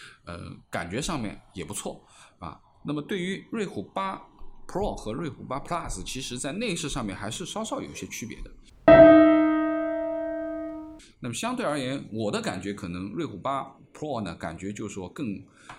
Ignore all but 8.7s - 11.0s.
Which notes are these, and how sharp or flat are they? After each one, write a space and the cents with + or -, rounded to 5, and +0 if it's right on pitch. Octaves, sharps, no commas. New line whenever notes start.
D#4 +0 E5 +0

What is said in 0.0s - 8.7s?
呃，感觉上面也不错啊。那么对于瑞虎八 Pro 和瑞虎八 Plus，其实在内饰上面还是稍稍有些区别的。